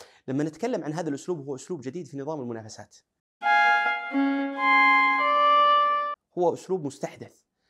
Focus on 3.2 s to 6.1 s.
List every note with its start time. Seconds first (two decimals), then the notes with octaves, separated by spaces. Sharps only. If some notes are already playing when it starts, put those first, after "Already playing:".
3.43 F5 G#5
4.11 C#4
4.56 G#5 C6
5.21 D5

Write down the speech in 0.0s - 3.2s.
لما نتكلم عن هذا الأسلوب هو أسلوب جديد في نظام المنافسات.